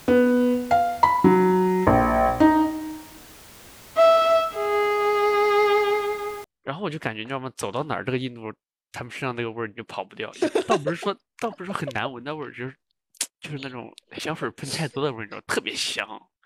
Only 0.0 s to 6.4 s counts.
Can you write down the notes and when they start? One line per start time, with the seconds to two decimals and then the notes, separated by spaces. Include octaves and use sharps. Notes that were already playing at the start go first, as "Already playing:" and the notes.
0.08 B3
0.71 F5
1.03 B5
1.24 F#3
1.87 A#1
2.40 D#4
3.97 E5
4.57 G#4